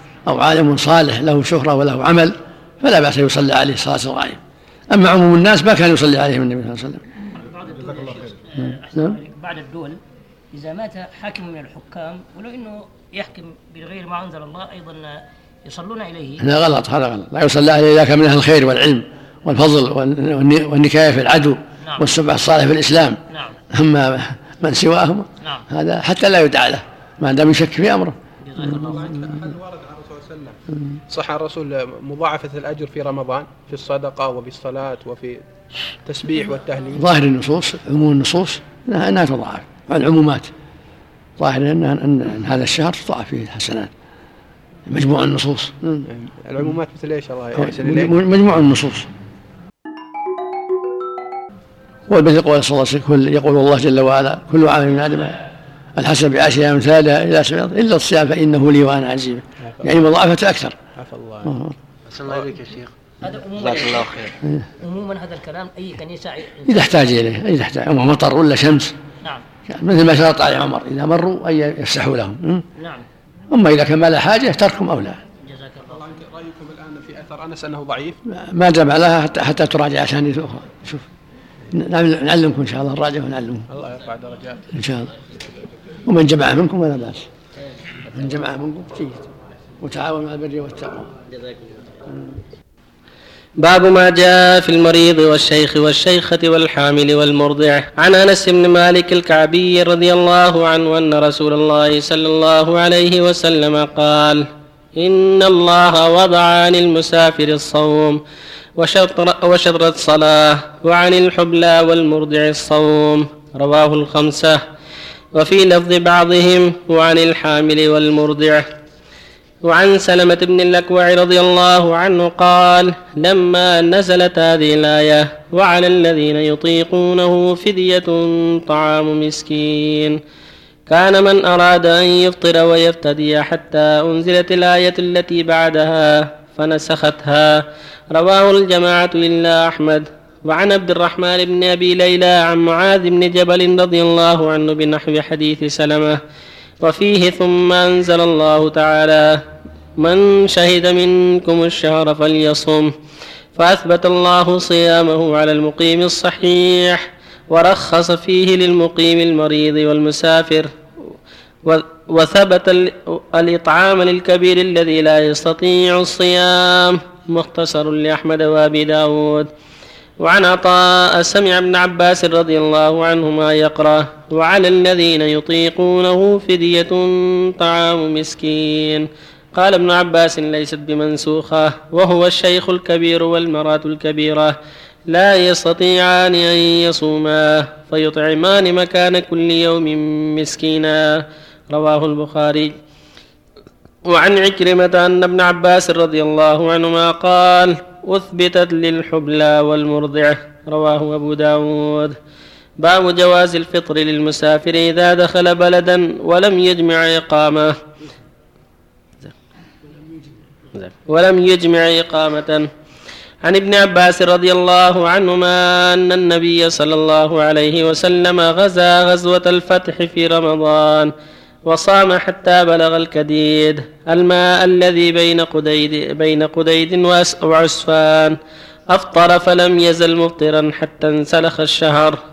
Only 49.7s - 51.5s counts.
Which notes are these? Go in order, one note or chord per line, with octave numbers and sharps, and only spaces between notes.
D#4
B5
G#5
F#4
F5
G5
F#4
B4
E6
F#5
G5